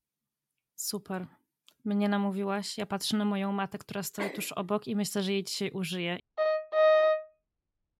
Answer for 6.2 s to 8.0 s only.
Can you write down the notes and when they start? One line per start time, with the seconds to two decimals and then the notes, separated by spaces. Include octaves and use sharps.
6.38 D#5
6.74 D#5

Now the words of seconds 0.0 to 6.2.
Super mnie namówiłaś. Ja patrzę na moją matę, która stoi tuż obok i myślę, że jej dzisiaj użyję